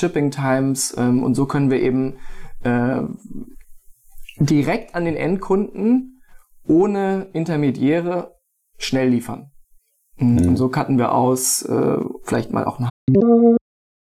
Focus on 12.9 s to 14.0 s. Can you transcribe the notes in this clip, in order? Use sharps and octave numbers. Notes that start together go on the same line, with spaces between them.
C3
G3
A#3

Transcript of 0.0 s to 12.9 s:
Shipping Times ähm, und so können wir eben äh, direkt an den Endkunden ohne Intermediäre schnell liefern. Mhm. Und so cutten wir aus, äh, vielleicht mal auch einen